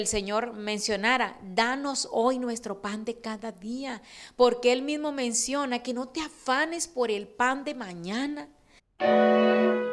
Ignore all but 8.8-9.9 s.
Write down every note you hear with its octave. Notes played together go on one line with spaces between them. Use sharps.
A3 F#4 G#4 B4 D5 D#5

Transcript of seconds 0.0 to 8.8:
el Señor mencionara, danos hoy nuestro pan de cada día, porque Él mismo menciona que no te afanes por el pan de mañana.